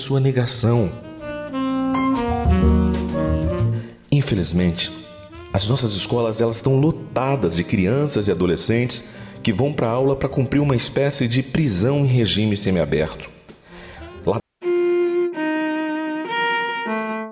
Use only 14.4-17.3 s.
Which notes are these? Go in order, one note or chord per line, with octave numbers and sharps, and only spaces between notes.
F4
D#4
A#4
A3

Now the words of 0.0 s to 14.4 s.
sua negação. Infelizmente, as nossas escolas elas estão lotadas de crianças e adolescentes que vão para a aula para cumprir uma espécie de prisão em regime semiaberto. Lá